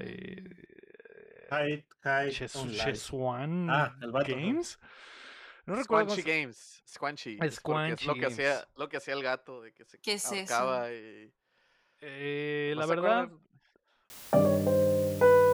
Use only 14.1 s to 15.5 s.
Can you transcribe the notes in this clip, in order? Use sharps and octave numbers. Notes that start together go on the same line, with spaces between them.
G2 D#3 G3 D5
C#5
C5
B4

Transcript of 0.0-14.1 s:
eh, Hide, hide, Ches- Ah, el vato, ajá. Games. No recuerdo cómo Squanchy Games. Squanchy. Es porque es lo Squanchy que hacía, lo que hacía el gato, de que se ¿Qué es eso? ahorcaba y Eh, ¿No la se verdad.